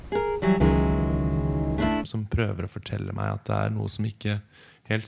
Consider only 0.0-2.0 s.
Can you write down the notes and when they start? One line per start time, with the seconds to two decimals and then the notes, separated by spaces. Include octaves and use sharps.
0.12 G#4 A#4
0.42 E3 F#3 G3
0.60 C#2 D#3 E3 F#3 G#3
1.78 A3 D4 E4